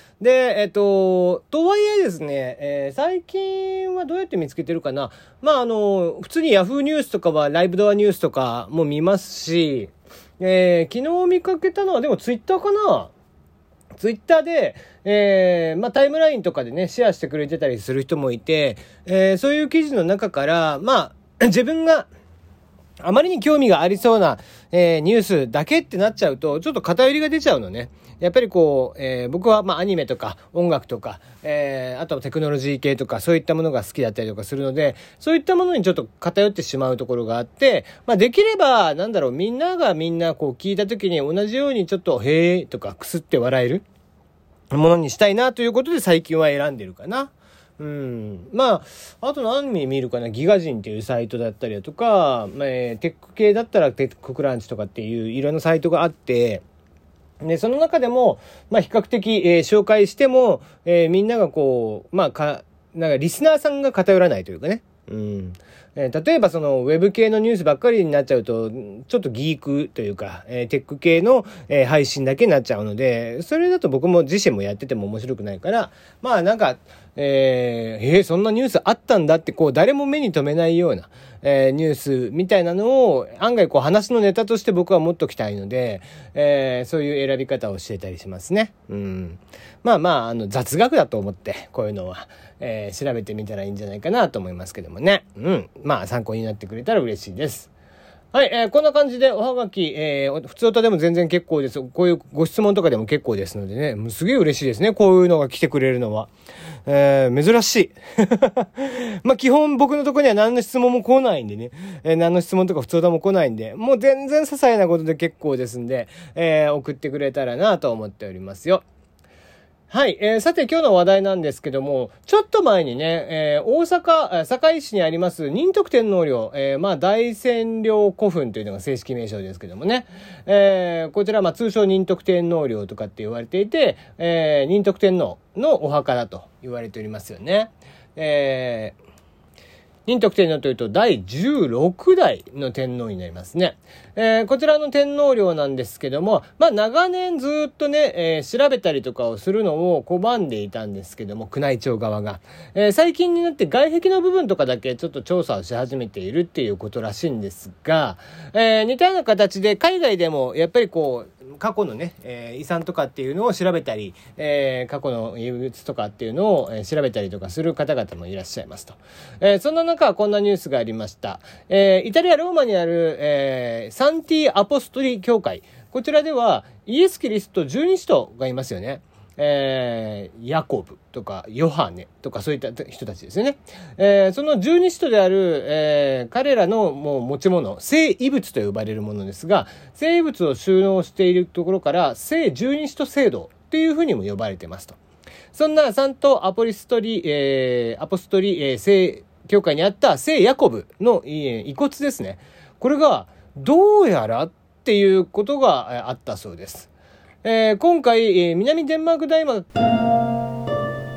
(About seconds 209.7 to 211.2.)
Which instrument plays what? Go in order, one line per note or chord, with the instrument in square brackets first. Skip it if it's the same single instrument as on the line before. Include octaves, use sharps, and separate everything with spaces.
[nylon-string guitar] C3 A#3 F5
D5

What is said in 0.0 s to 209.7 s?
で、えっと、とはいえですね、えー、最近はどうやって見つけてるかな。まあ、あの、普通に Yahoo ニュースとかはライブドアニュースとかも見ますし、えー、昨日見かけたのはでも Twitter かな ツイッターで、えー、まあ、タイムラインとかでね、シェアしてくれてたりする人もいて、えー、そういう記事の中から、まあ、 自分が、あまりに興味がありそうな、えー、ニュースだけってなっちゃうと、ちょっと偏りが出ちゃうのね。やっぱりこう、えー、僕はまあアニメとか音楽とか、えー、あとはテクノロジー系とかそういったものが好きだったりとかするので、そういったものにちょっと偏ってしまうところがあって、まあできれば、なんだろう、みんながみんなこう聞いた時に同じようにちょっと、へえとかくすって笑えるものにしたいなということで最近は選んでるかな。うん。まあ、あと何見るかな、ギガ人っていうサイトだったりだとか、まあ、テック系だったらテッククランチとかっていういろんなサイトがあって、で、その中でも、まあ、比較的、えー、紹介しても、えー、みんながこう、まあ、か、なんかリスナーさんが偏らないというかね。うん。えー、例えばそのウェブ系のニュースばっかりになっちゃうと、ちょっとギークというか、えー、テック系の、えー、配信だけになっちゃうので、それだと僕も自身もやってても面白くないから、まあなんか、えー、えー、そんなニュースあったんだってこう誰も目に留めないような、えー、ニュースみたいなのを案外こう話のネタとして僕は持っときたいので、えー、そういう選び方をしてたりしますね。うん。まあまあ、あの雑学だと思ってこういうのは、えー、調べてみたらいいんじゃないかなと思いますけどもね。うん。まあ参考になってくれたら嬉しいです。はい、えー、こんな感じでおはがき、えー、普通歌でも全然結構です。こういうご質問とかでも結構ですのでね、もうすげえ嬉しいですね。こういうのが来てくれるのは。えー、珍しい。まあ、基本僕のとこには何の質問も来ないんでね、えー、何の質問とか普通歌も来ないんで、もう全然些細なことで結構ですんで、えー、送ってくれたらなと思っておりますよ。はい。えー、さて今日の話題なんですけども、ちょっと前にね、えー、大阪、堺市にあります仁徳天皇陵、えー、まあ大仙陵古墳というのが正式名称ですけどもね、えー、こちらまあ通称仁徳天皇陵とかって言われていて、えー、仁徳天皇のお墓だと言われておりますよね。えー、仁徳天皇というと第16代の天皇になりますね。えー、こちらの天皇陵なんですけども、まあ長年ずっとね、えー、調べたりとかをするのを拒んでいたんですけども、宮内庁側が。えー、最近になって外壁の部分とかだけちょっと調査をし始めているっていうことらしいんですが、え似たような形で海外でもやっぱりこう、過去のね、え遺産とかっていうのを調べたり、え過去の遺物とかっていうのを、え調べたりとかする方々もいらっしゃいますと。えそんな中、こんなニュースがありました。えイタリア・ローマにある、えサンティ・アポストリ教会。こちらでは、イエス・キリスト12使徒がいますよね。えー、ヤコブとかヨハネとかそういった人たちですよね。えー、その十二使徒である、えー、彼らのもう持ち物、聖遺物と呼ばれるものですが、聖遺物を収納しているところから聖十二使徒制度っていうふうにも呼ばれてますと。そんなサントアポリストリ、えー、アポストリ、えー、聖教会にあった聖ヤコブの、遺骨ですね。これがどうやらっていうことがあったそうです。えー、今回、えー、南デンマーク大